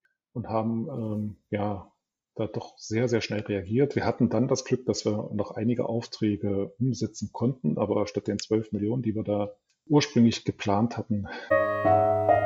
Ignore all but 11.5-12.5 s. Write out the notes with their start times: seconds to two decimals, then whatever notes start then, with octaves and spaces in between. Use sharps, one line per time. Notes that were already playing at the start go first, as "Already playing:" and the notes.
Already playing: G#2 C#5 D#5
11.84 G#2 E5 F#5
12.29 D#5 F5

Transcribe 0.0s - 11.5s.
und haben ähm, ja da doch sehr, sehr schnell reagiert. Wir hatten dann das Glück, dass wir noch einige Aufträge umsetzen konnten, aber statt den 12 Millionen, die wir da ursprünglich geplant hatten,